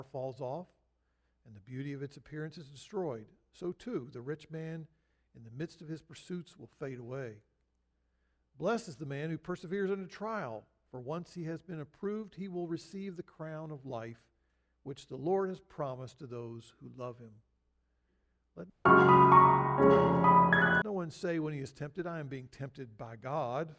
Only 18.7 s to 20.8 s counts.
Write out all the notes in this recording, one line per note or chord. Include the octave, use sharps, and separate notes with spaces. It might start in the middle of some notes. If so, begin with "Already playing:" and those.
C#2 C#3 F#3 C#6 F6
B5 D#6
A#5 C#6
F1 F2 C#3 G#3 C#4
B5 D#6
G#6
F#6